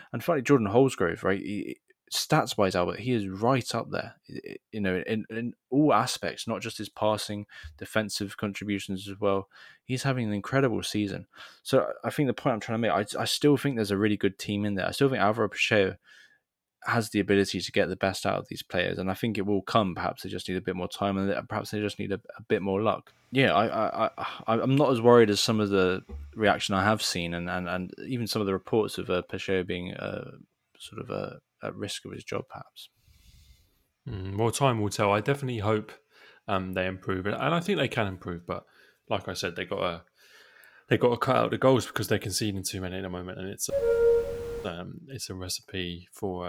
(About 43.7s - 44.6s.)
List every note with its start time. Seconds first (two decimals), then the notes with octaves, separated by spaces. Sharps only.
43.71 C#5
43.80 A#4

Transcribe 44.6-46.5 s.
um it's a recipe for